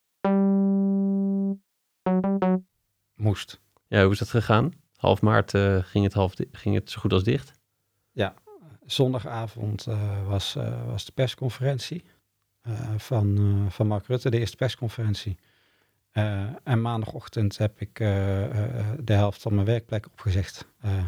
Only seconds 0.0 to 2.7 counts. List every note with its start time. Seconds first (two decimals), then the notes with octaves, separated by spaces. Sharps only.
0.25 G3
2.06 F#3
2.24 G3
2.42 F#3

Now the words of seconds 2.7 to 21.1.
moest. Ja, hoe is dat gegaan? Half maart eh, ging, het half ging het zo goed als dicht. Zondagavond eh, was, eh, was de persconferentie van, van Mark Rutte, de eerste persconferentie. Eh, en maandagochtend heb ik eh, eh, de helft van mijn werkplek opgezegd